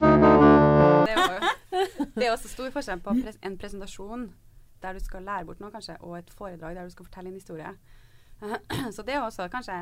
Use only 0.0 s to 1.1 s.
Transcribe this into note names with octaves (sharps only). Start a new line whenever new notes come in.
D2 D#4
D3 D#4
D2 D4
D3
F3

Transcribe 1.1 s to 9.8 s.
det er jo det er også stor forskjell på en presentasjon der du skal lære bort noe, kanskje, og et foredrag der du skal fortelle en historie. Så det er også kanskje